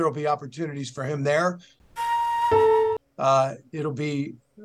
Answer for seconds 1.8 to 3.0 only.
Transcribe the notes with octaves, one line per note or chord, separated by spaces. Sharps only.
A#5
A4